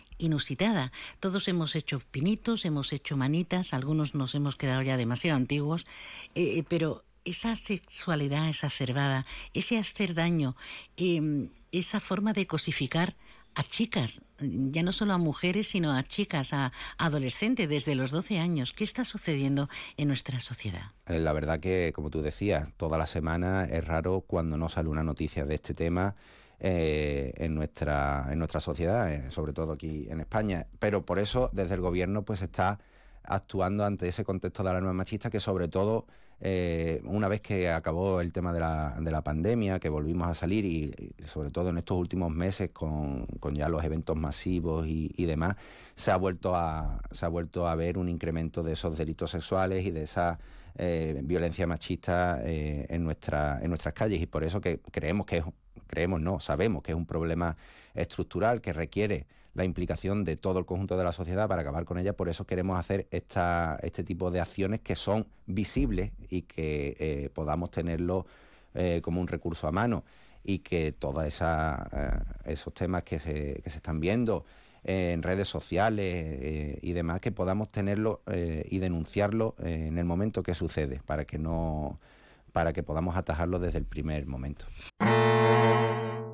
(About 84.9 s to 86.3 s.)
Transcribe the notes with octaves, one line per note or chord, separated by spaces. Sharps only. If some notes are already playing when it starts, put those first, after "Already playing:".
A#2 A3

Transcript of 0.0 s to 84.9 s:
inusitada. Todos hemos hecho pinitos, hemos hecho manitas, algunos nos hemos quedado ya demasiado antiguos, eh, eh, pero esa sexualidad exacerbada, ese hacer daño, em, esa forma de cosificar a chicas, ya no solo a mujeres, sino a chicas, a adolescentes desde los 12 años. ¿Qué está sucediendo en nuestra sociedad? Eh, la verdad que, como tú decías, toda la semana es raro cuando no sale una noticia de este tema. Eh, en nuestra en nuestra sociedad, eh, sobre todo aquí en España. Pero por eso desde el gobierno pues está actuando ante ese contexto de alarma machista que sobre todo eh, una vez que acabó el tema de la, de la pandemia, que volvimos a salir y, sobre todo en estos últimos meses con, ya los eventos masivos y, demás, se ha, vuelto a, se ha vuelto a ver un incremento de esos delitos sexuales y de esa eh, violencia machista eh, en, nuestra, en nuestras calles. Y por eso que creemos que es, creemos no, sabemos que es un problema estructural que requiere la implicación de todo el conjunto de la sociedad para acabar con ella. Por eso queremos hacer esta, este tipo de acciones que son visibles y que eh, podamos tenerlo eh, como un recurso a mano y que todos eh, esos temas que se, que se están viendo en redes sociales y demás, que podamos tenerlo y denunciarlo en el momento que sucede, para que no para que podamos atajarlo desde el primer momento.